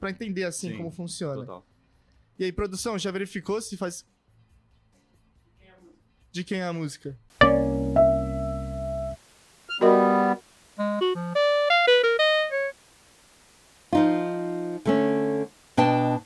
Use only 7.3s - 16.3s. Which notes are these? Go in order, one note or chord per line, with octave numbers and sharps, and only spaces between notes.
C2 A#3 C#4 D5
E5
F6
G3 B3 F#4 A#4 D#5
G#3
F#4
F3
D5
F5
B4
A#4
D#5
C#5
F3 D#4 F4
D3 A3 C#4
B2 D4 D#5 G5 A5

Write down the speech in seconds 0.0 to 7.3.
Pra entender assim Sim, como funciona. Total. E aí, produção, já verificou se faz De quem é a música?